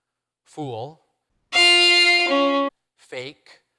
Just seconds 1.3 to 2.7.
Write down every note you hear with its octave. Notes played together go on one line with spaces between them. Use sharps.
F4 F5
C#4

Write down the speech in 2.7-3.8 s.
fake,